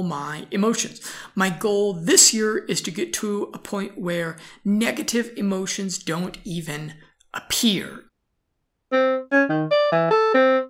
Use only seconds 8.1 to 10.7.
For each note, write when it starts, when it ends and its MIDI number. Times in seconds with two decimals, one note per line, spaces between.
8.92 9.17 60
9.32 9.43 61
9.49 9.65 51
9.71 9.90 74
9.92 10.08 52
10.11 10.31 69
10.34 10.58 60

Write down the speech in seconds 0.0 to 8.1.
my emotions. My goal this year is to get to a point where negative emotions don't even appear.